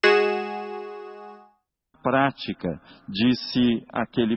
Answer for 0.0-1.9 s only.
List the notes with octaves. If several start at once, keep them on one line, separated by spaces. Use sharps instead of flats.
G#3 F#4 G#4 E7